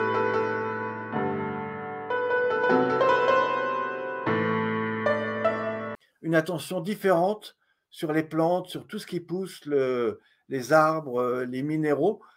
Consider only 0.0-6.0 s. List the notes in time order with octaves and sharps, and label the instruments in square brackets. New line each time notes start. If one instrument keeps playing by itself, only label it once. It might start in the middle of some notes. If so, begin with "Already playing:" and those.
Already playing: [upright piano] A2 G3 A4 B4
A4
A4
G2 D3 A3
B4
B4
A4
B4
C3 F#3 B3 A4
A4
C5
B4
C5
A2 E3 A3
D5
E5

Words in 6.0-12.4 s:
une attention différente sur les plantes, sur tout ce qui pousse, le, les arbres, les minéraux.